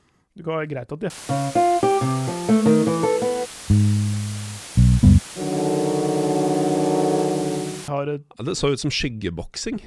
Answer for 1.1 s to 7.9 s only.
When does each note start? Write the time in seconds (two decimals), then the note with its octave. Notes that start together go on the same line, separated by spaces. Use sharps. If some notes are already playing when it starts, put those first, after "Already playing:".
1.29 C#3
1.55 F4
1.83 G4
2.01 C3
2.27 F3
2.49 A3
2.66 D#3
2.87 E3
3.03 A4
3.22 B3
3.70 G#2
4.77 B1
5.03 C#2 F#2 G3 B3
5.38 D3 D#3 F#3